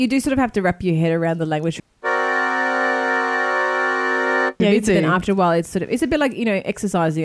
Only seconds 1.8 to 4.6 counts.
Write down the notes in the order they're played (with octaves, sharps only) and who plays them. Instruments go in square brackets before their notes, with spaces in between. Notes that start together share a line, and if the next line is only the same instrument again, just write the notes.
[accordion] C4 F#4 A#4 D5